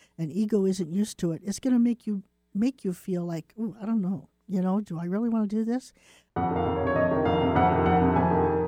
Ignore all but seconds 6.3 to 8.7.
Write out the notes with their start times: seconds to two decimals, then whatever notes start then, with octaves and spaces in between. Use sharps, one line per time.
6.36 F2 F#5
6.51 D#3 F5
6.66 F2
6.76 C#5
6.81 C3
6.87 C#5
6.96 F2 D#5
7.11 D#3
7.25 F2 F5
7.41 C3
7.55 F2 F#5
7.71 D#3
7.85 F2 F#5
8.01 C3
8.16 F2 G#5
8.31 D#3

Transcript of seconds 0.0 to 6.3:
and ego isn't used to it, it's going to make you make you feel like, "Ooh, I don't know. You know, do I really want to do this?"